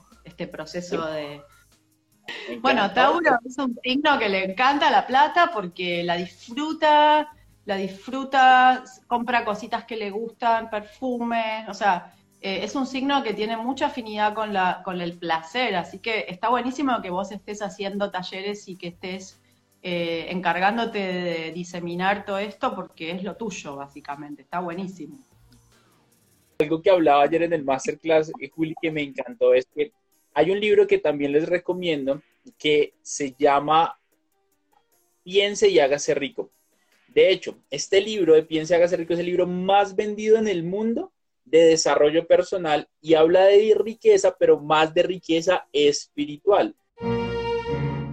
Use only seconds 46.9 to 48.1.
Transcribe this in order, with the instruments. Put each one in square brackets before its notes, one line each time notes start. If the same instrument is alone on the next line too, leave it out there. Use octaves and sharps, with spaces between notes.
[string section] B1 A#2 F#3 A#3 A#4
D2 C#3 E3 A#3